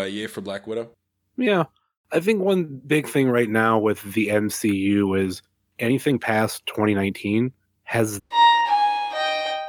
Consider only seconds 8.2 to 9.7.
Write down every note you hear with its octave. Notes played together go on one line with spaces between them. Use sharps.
A#5
G#5
D#5 G5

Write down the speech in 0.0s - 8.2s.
uh, yay for Black Widow? Yeah. I think one big thing right now with the MCU is anything past 2019 has